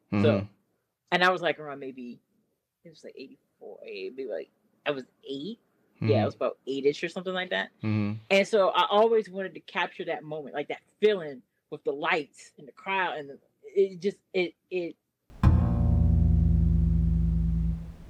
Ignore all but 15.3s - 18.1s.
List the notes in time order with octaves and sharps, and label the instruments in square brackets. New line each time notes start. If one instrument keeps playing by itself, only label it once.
[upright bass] A#1 E2